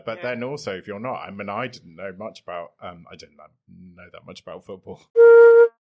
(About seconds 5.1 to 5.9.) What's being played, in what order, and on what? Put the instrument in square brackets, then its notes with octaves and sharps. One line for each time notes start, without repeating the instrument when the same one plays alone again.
[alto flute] A#4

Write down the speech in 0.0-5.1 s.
But Yeah. then also, if you're not, I mean, I didn't know much about, um, I didn't know, know that much about football.